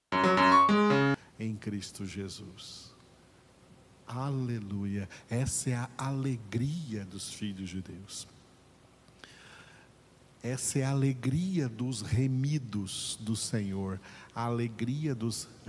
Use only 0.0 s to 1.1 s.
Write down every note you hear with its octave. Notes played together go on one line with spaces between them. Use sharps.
F#2
F#3
F#2
C#6
G#3
C#3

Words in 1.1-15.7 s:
em Cristo Jesus. Aleluia. Essa é a alegria dos filhos de Deus. Essa é a alegria dos remidos do Senhor, a alegria dos